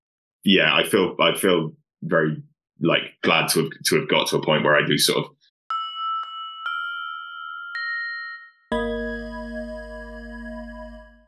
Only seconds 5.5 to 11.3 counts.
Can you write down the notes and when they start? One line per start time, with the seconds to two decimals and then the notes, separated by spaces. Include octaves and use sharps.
5.70 E6
6.23 E6
6.66 F6
7.75 A#6
8.72 G#1 A#3 D#5 B5 G#6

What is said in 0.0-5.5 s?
yeah, I feel I feel very like glad to have to have got to a point where I do sort of